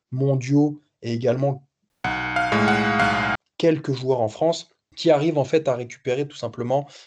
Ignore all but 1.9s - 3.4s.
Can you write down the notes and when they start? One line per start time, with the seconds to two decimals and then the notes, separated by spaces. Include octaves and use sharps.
2.04 B1 F#5
2.36 F5
2.52 A2 G#3
2.68 F#5
2.99 B1 F5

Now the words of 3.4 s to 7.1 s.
quelques joueurs en France qui arrivent en fait à récupérer tout simplement